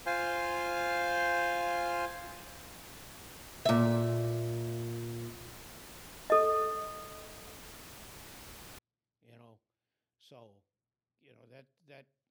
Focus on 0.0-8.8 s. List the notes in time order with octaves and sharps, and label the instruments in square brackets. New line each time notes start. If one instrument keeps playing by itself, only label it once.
[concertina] F4 C5 F5 G#5
[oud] A#2 E5
[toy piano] A4 D#5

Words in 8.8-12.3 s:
You know, so you know that that